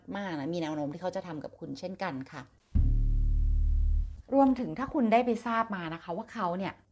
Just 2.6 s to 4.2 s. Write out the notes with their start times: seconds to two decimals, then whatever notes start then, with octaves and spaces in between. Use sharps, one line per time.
2.75 D1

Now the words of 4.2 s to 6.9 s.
รวมถึงถ้าคุณได้ไปทราบมานะคะ ว่าเขาเนี่ย